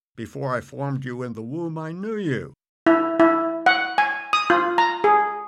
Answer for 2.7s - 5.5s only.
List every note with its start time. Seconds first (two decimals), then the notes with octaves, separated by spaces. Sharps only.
2.86 E4
3.20 E4
3.66 F#5
3.98 G#5
4.33 D#6
4.50 F4
4.78 A#5
5.04 G#4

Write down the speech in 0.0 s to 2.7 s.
Before I formed you in the womb, I knew you.